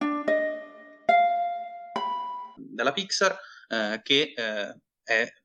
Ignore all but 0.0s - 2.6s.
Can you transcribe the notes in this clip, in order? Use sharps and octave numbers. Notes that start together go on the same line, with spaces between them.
D4
D#5
F5
B5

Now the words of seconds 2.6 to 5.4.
della Pixar, eh, che eh, è